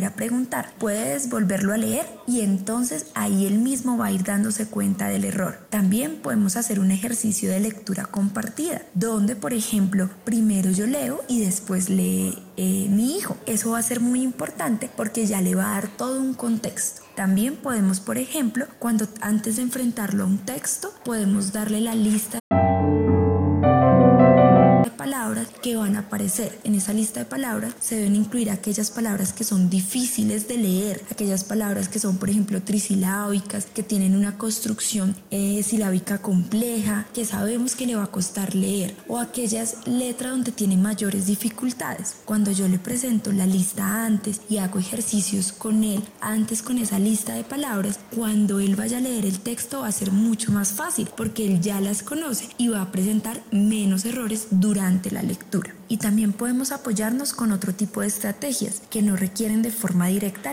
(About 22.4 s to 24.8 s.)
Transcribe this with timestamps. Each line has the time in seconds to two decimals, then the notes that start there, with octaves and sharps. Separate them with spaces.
22.51 F#2 E5 G5
22.79 D3 A3
23.07 F#2
23.36 D3 A3
23.63 C3 D5 F#5
23.82 C5 E5
23.91 F#3 B3
24.00 D5 F#5
24.18 C3 C5 E5
24.37 D5 F#5
24.47 F#3 B3
24.56 E5 G5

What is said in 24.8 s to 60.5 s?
de palabras que van a aparecer. En esa lista de palabras se deben incluir aquellas palabras que son difíciles de leer, aquellas palabras que son, por ejemplo, trisilábicas, que tienen una construcción eh, silábica compleja, que sabemos que le va a costar leer, o aquellas letras donde tiene mayores dificultades. Cuando yo le presento la lista antes y hago ejercicios con él, antes con esa lista de palabras, cuando él vaya a leer el texto, va a ser mucho más fácil porque él ya las conoce y va a presentar menos errores durante la lectura. Y también podemos apoyarnos con otro tipo de estrategias que no requieren de forma directa